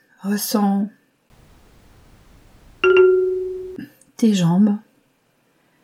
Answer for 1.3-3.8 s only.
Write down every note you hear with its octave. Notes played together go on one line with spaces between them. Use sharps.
F#4
G4
F#4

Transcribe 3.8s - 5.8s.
tes jambes.